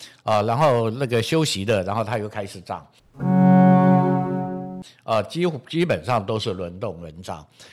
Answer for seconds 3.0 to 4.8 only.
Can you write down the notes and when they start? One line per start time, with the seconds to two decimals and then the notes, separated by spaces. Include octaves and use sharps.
3.19 C#3 F#3